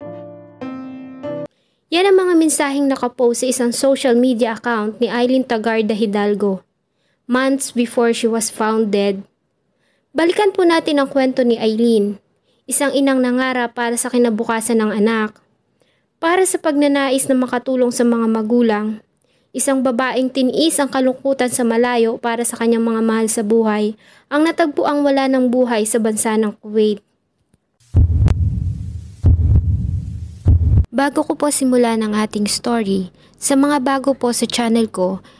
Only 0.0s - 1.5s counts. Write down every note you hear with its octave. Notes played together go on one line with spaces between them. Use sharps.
A2 F3 D4
C4
C3 E3 D4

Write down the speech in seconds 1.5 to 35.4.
Yan ang mga mensaheng nakapost sa isang social media account ni Eileen Tagarda Hidalgo, months before she was found dead. Balikan po natin ang kwento ni Eileen, isang inang nangarap para sa kinabukasan ng anak. Para sa pagnanais na makatulong sa mga magulang, isang babaeng tiniis ang kalungkutan sa malayo para sa kanyang mga mahal sa buhay, ang natagpuang wala ng buhay sa bansa ng Kuwait. Bago ko po simulan ang ating story, sa mga bago po sa channel ko,